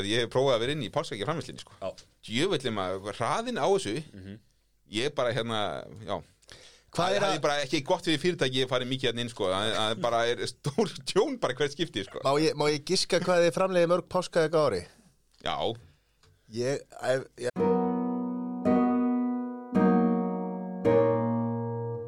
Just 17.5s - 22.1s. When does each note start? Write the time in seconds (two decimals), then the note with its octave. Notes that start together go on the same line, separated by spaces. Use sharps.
17.56 F#3 B3 E4 A#4
18.65 B3 F#4 A#4 D#5
19.75 F#3 A#3 D#4 A#4
20.85 A#2 A#3 D#4 A#4 C#5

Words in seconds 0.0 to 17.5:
að ég hef prófað að vera inn í framvislinni sko. Já. djöfullin maður, hraðin á þessu ég bara hérna já það er er að bara ekki gott fyrir fyrirtæki ég farið mikið hérna inn sko, það bara er stór tjón bara hvert skipti sko. Má ég, má ég giska hvað þið framleiði mörg páska eitthvað ári? já, Ég, ég, ég